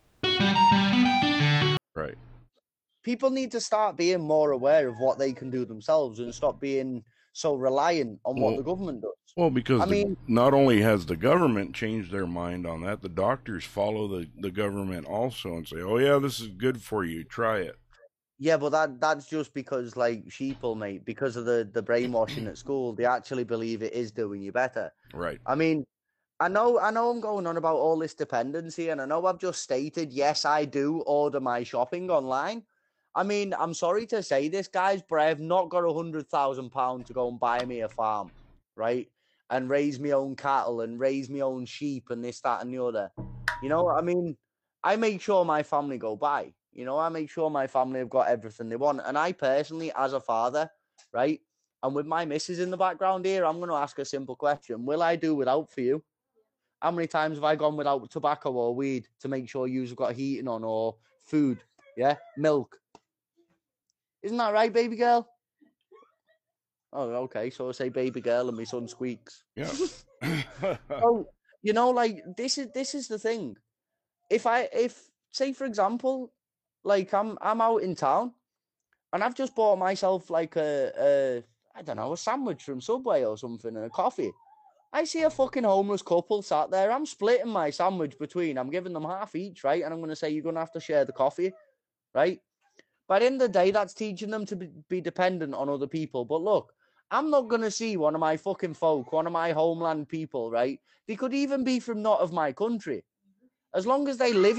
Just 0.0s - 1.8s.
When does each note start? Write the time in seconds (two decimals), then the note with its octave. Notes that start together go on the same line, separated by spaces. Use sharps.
0.24 F#4
0.40 G3
0.56 A#5
0.72 G3
0.93 B3
1.05 G5
1.23 D4
1.40 D3
1.62 F#4